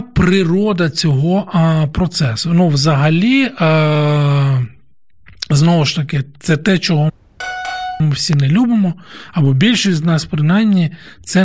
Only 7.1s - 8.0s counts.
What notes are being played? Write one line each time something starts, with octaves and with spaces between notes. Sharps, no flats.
F#5
F#5